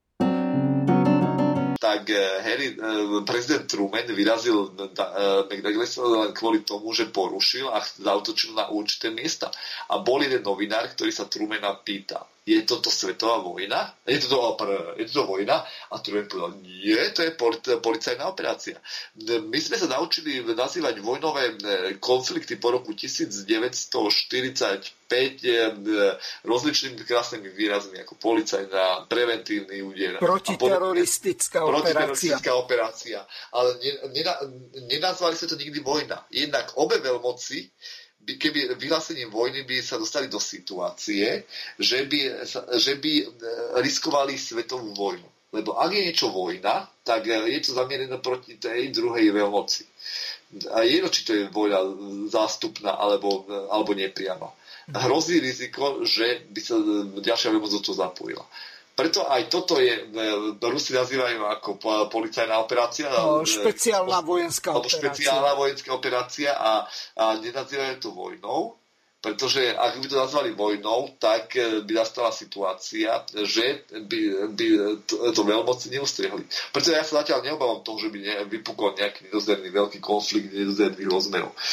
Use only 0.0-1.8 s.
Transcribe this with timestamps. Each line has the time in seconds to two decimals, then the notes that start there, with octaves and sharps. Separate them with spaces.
0.20 F#3 C4 D4
0.54 C#3
0.87 F#3 B3 C#4
1.05 C4 D4
1.21 F#3 C#4 D#4
1.38 C4 D4
1.55 B3 C#4